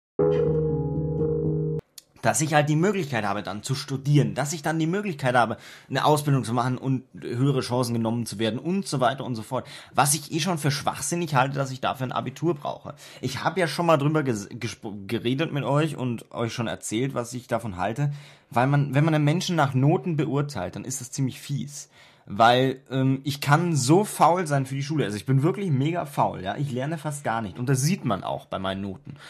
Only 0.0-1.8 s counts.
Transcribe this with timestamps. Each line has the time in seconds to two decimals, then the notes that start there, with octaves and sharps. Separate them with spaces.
0.19 D#2 G#4 B4
0.36 A#4
0.45 D#2
0.53 A#4
0.69 C#3
0.94 D#2
1.19 D#2 A#4
1.44 D#2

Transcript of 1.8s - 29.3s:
dass ich halt die Möglichkeit habe, dann zu studieren, dass ich dann die Möglichkeit habe, eine Ausbildung zu machen und höhere Chancen genommen zu werden und so weiter und so fort. Was ich eh schon für schwachsinnig halte, dass ich dafür ein Abitur brauche. Ich habe ja schon mal drüber geredet mit euch und euch schon erzählt, was ich davon halte, weil man, wenn man einen Menschen nach Noten beurteilt, dann ist das ziemlich fies weil ähm, ich kann so faul sein für die Schule. Also ich bin wirklich mega faul, ja. Ich lerne fast gar nicht und das sieht man auch bei meinen Noten.